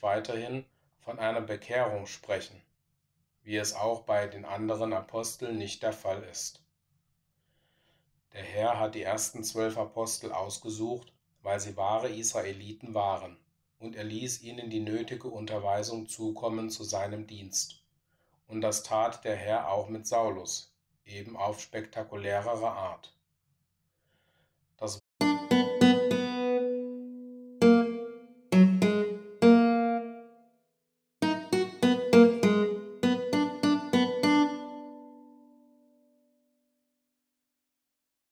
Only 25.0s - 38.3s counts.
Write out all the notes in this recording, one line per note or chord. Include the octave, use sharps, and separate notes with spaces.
D4
B3
B3
B3
A#3
F#3
G#3
A#3
D#4
F#4
B3
A#3
G#3
B3
D4
D4
B3
D4